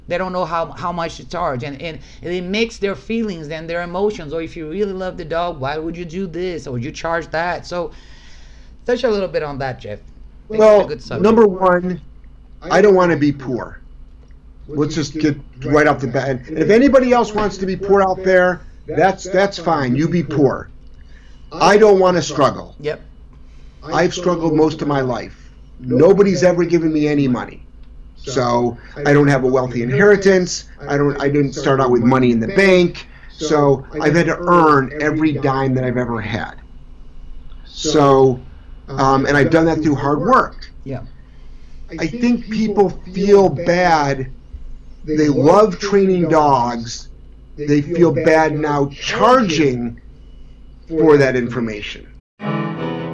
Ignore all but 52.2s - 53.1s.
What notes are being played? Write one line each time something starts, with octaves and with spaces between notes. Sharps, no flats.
D3 E3 G#3
E2 C3 B3